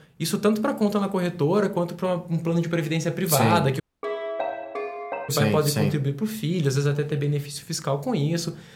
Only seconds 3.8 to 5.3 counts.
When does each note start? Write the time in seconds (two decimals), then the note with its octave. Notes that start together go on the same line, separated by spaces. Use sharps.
4.03 E4 G#4
4.39 C#5 F5 A#5
4.75 F4 G#4
5.12 C#5 F5 A#5